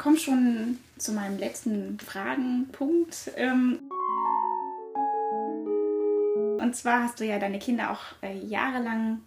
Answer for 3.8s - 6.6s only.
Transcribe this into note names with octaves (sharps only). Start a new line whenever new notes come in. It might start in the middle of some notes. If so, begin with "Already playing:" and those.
Already playing: C#4
F#4 C#6
C6
A3 B5
A#5
C#4 A5
F#4
C#4
A4
C#4 G#5
A4
A3
D#4
G#4
D#4
G#4
G#4
A3